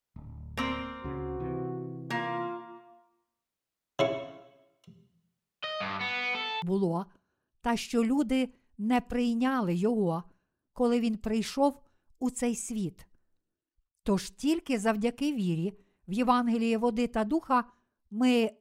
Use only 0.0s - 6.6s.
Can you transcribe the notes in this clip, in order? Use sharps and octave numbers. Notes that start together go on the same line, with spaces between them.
D1
A#3 C4
C#2 C#3 F#4
C3 E3
A#3 F4
C#3 E4 C#6
D#5
G2
B3
A4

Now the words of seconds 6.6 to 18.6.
було, та що люди не прийняли його, коли він прийшов у цей світ. Тож тільки завдяки вірі в Євангеліє води та духа ми